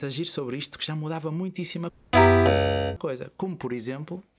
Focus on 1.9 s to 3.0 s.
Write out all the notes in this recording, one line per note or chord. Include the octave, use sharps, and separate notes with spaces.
F#2 B3 E4 G4 A#5
C#2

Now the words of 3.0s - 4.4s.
coisa. Como, por exemplo,